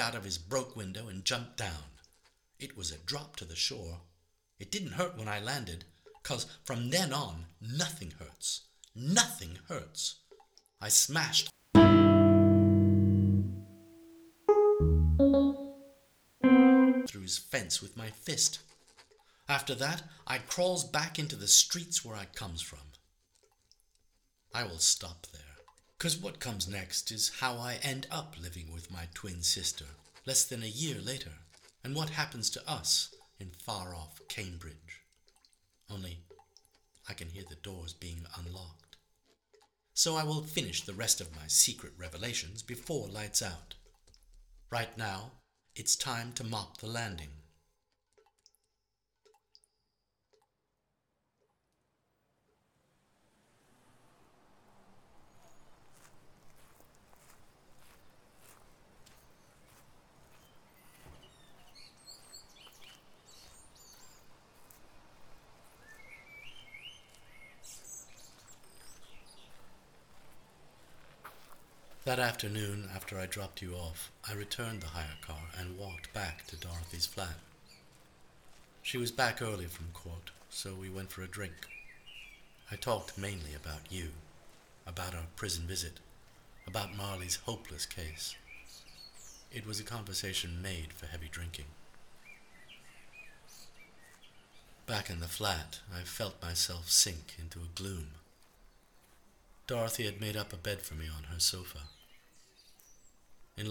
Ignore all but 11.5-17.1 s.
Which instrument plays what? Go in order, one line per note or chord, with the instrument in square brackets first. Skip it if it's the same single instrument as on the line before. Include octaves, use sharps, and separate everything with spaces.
[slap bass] G2 B2 D#3 [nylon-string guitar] E4
[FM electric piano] G#4
D#2
C#4
C#4
[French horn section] B3 [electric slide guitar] C4